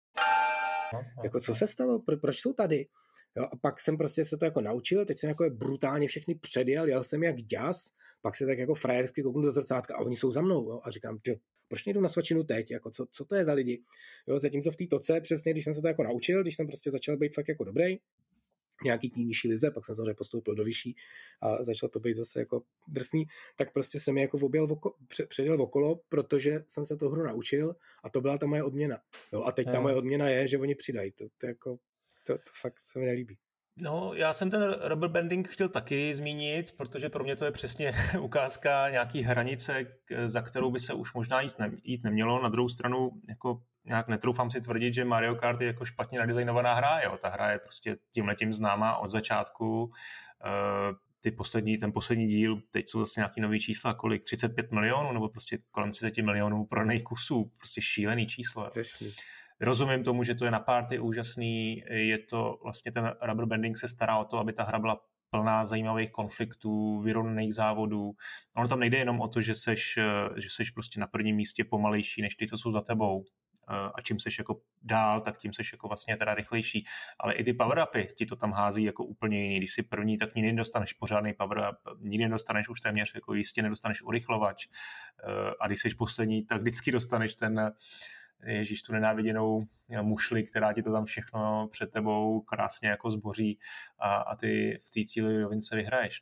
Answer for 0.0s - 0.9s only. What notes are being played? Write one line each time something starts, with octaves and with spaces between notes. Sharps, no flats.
D#5 G5 A5 F6 G6